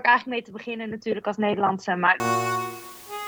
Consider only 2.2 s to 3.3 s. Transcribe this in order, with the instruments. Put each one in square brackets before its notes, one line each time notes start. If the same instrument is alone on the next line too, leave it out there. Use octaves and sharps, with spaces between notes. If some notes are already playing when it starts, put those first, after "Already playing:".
Already playing: [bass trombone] A#2 [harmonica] F#4
[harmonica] G#4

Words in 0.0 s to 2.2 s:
ik eigenlijk mee te beginnen natuurlijk als Nederlandse. Maar